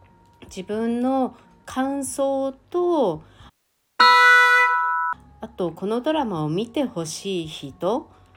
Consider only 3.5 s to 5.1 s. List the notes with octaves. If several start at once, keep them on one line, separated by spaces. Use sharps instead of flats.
B4 B5 E6 F#6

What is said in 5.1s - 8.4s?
あとこのドラマを見てほしい人